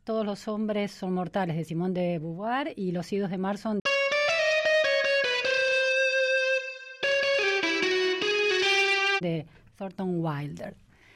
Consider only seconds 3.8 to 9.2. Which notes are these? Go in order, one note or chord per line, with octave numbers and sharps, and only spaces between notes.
C#5
D5
E5
D#5
D#5
C#5
C#5
B4
C5
C#5
C#5
G#4
G4
E4
F#4
G#4
F#4
G4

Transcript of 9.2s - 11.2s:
de Thornton Wilder.